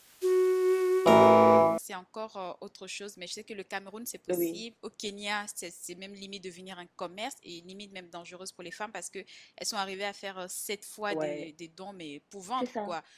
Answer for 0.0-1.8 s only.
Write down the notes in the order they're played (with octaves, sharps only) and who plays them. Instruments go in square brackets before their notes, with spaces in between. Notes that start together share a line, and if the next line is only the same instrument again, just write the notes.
[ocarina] F#4
[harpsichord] A1 A#4 [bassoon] E3